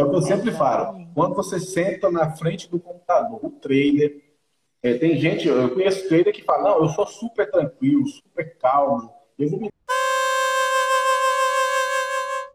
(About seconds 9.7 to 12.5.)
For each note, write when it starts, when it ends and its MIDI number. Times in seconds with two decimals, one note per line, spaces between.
9.90 12.45 72
9.90 12.45 73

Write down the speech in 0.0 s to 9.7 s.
o que eu sempre falo. Quando você senta na frente do computador, o trader, é, tem gente, eu conheço trader que fala, não, eu sou super tranquilo, super calmo, eu vou me